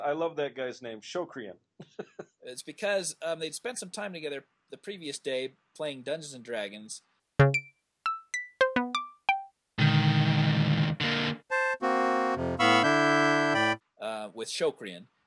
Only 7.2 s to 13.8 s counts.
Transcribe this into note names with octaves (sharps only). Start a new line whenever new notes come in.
C#3
D7
E6
B6
C5
B3
D6
G5
C#2 A#2 D3 D#3 G#3
D3 A#3
C5 A5
A#3 C4 F#4
F2 C3
A2 B3 F5 B5 C#6 E6
D3 D4 E4 E5 G6
A2 D5 G5 B5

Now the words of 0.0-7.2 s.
I love that guy's name, Shokrian. It's because um, they'd spent some time together the previous day playing Dungeons and Dragons